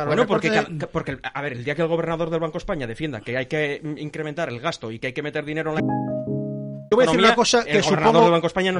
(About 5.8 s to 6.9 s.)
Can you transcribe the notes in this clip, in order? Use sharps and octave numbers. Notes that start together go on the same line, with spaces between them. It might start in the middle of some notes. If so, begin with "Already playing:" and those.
Already playing: C3 D#3 G#3 C4 D#4
G#5
D#5
C#3 G#3 D#4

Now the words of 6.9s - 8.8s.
Yo voy a decir economía, una cosa que el gobernador del Banco de España no